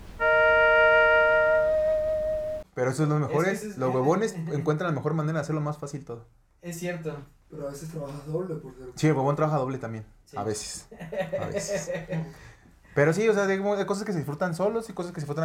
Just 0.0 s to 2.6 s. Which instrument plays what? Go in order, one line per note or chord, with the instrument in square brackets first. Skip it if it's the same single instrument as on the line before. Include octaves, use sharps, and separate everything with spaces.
[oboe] A#4 [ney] D#5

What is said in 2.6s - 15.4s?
Pero eso es lo mejor, es- los huevones encuentran la mejor manera de hacerlo más fácil todo. Es cierto. Pero a veces trabajas doble porque... Sí, el huevón trabaja doble también. Sí. A veces. A veces. Pero sí, o sea, hay cosas que se disfrutan solos y cosas que se disfrutan